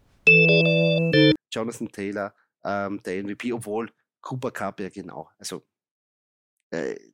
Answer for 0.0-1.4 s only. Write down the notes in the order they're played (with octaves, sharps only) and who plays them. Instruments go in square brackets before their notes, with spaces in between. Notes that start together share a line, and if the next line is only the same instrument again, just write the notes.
[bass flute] E3 [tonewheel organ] A4 [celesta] E7
[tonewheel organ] G#4 D5
D5
[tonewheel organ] D3 A4 C5 [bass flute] D#4